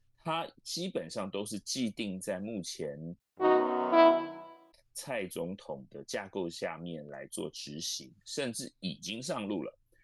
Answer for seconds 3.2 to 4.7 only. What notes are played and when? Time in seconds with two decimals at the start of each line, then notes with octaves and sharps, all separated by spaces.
3.40 F#2 D#3 F#3 B3 D#4 F#4
3.93 E4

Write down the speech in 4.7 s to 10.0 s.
蔡总统的架构下面来做执行，甚至已经上路了。